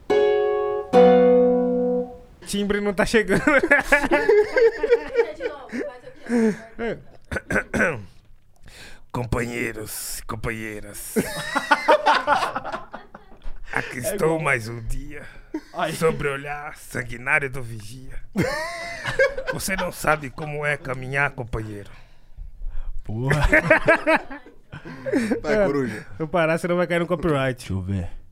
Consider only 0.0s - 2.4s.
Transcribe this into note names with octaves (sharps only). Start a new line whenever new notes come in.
F#4 G#4 C#5
F#3 B3 F#4 B4 F5 F#5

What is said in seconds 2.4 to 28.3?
timbre não tá chegando. Companheiros, companheiras. Aqui estou mais um dia sobre o olhar sanguinário do vigia. Você não sabe como é caminhar, companheiro. Porra. Vai, coruja. Se eu parar, você não vai cair no copyright. Deixa eu ver.